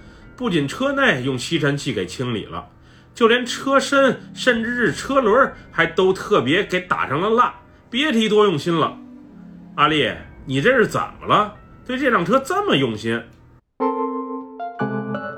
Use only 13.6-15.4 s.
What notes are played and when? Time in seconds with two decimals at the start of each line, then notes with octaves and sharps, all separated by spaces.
13.80 C4 A4 A#4 A5 C6
14.60 F5
14.79 C3 G#3 A4 G#5 D6 F#6
15.14 G2 C#5 D5 E6 F#6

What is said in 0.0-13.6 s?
不仅车内用吸尘器给清理了。就连车身，甚至是车轮，还都特别给打上了蜡，别提多用心了。阿丽，你这是怎么了？对这辆车这么用心？